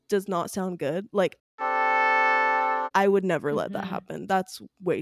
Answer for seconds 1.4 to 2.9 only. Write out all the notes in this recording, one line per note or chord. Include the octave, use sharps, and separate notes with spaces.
C4 D4 G4 A4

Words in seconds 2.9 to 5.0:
i would never let that happen that's way